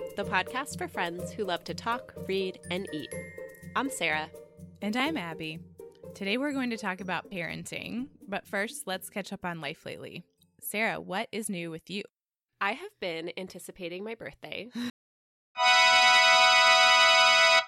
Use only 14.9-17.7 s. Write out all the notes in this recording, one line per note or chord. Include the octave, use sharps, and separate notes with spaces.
E5 F#5 B5 D#6